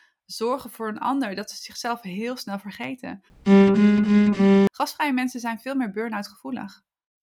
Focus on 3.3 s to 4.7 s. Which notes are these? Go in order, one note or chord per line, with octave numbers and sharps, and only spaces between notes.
G3
G#3
G#3
G3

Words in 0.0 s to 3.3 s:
zorgen voor een ander, dat ze zichzelf heel snel vergeten.